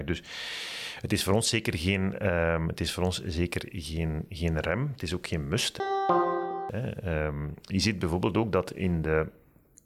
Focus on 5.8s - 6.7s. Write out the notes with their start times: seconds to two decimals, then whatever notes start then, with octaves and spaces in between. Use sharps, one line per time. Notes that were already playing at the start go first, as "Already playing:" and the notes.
Already playing: G4
6.09 F3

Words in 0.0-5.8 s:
Dus het is voor ons zeker geen, um, het is voor ons zeker geen, geen rem. Het is ook geen must.